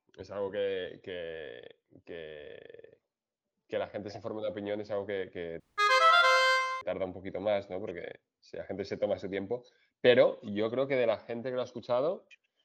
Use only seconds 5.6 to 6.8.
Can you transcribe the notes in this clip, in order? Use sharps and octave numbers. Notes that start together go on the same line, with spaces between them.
G#4
C5
E5
F5
C5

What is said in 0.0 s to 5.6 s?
es algo que, que, que, la gente se forme una opinión, es algo que, que